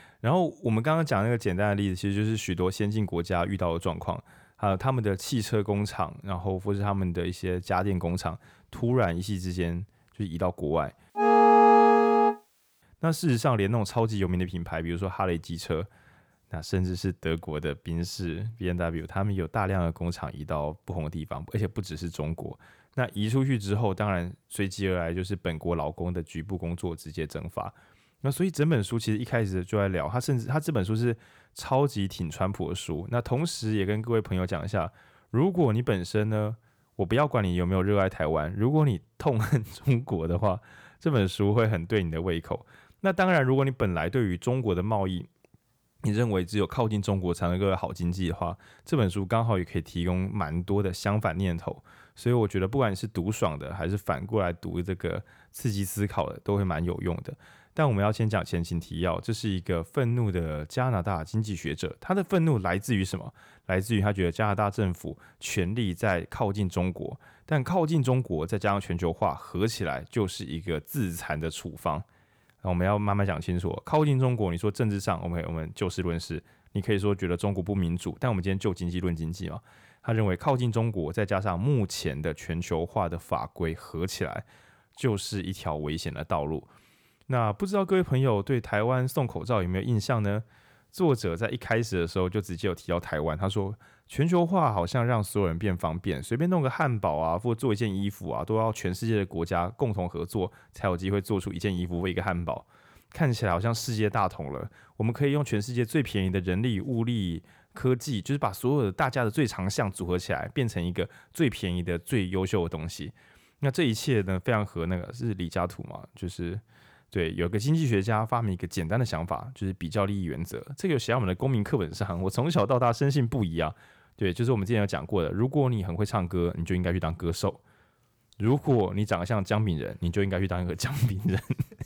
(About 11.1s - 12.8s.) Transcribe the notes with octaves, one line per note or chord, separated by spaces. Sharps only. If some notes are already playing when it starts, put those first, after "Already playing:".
A#3 G#4 G#5